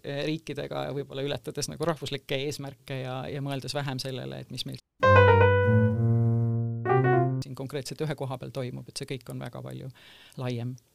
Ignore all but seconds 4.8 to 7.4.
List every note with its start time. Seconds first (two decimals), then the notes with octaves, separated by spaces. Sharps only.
5.03 G2 C5
5.16 B4
5.28 A#4
5.41 B4
5.65 A2
5.96 A#2
6.85 F#4
6.89 C3 G4
7.04 F#4
7.13 F4